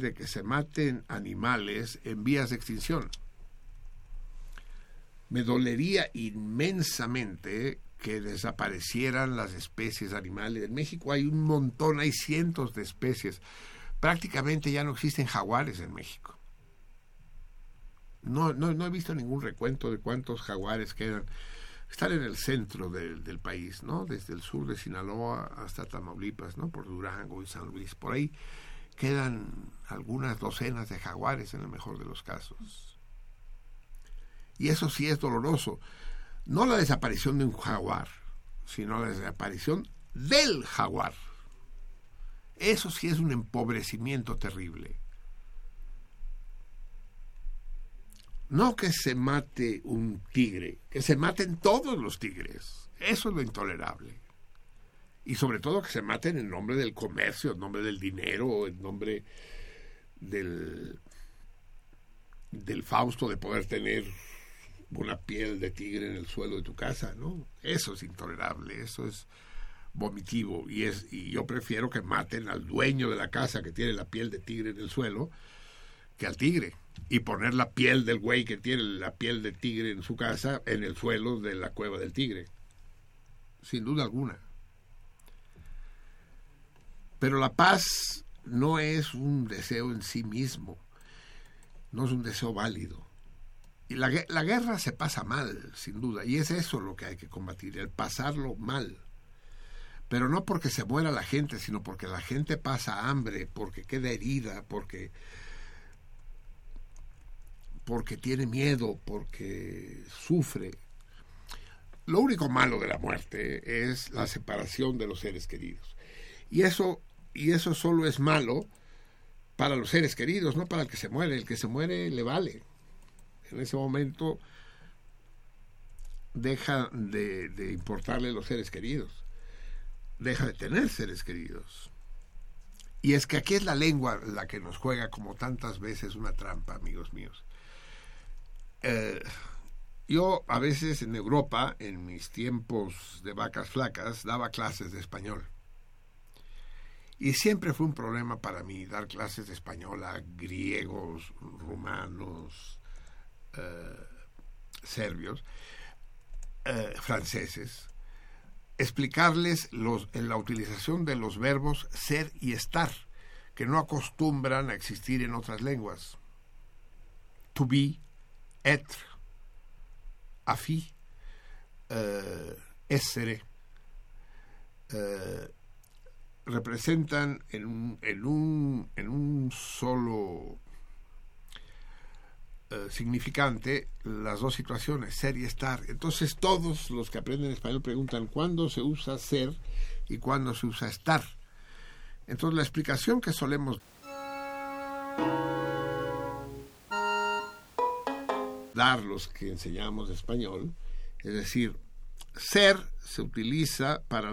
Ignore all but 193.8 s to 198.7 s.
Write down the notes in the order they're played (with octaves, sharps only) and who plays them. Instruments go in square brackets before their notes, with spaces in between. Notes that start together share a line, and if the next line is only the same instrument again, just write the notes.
[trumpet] C#4 [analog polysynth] E6 C#7
[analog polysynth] A#1 C#3 [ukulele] D#4 E4 A#5 [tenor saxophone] B4
[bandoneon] G#3 A#5 F6
[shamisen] B4
C#4
G#3 C4